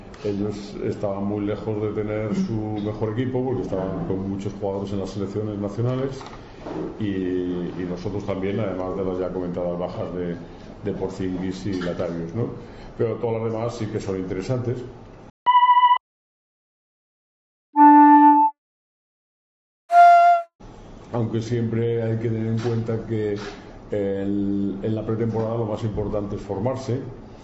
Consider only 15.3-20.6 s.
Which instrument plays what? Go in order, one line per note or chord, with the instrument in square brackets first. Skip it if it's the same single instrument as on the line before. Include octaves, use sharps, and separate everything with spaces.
[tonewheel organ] B5
[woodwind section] D4 [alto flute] A5
[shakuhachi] F5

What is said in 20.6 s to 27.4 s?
aunque siempre hay que tener en cuenta que el, en la pretemporada lo más importante es formarse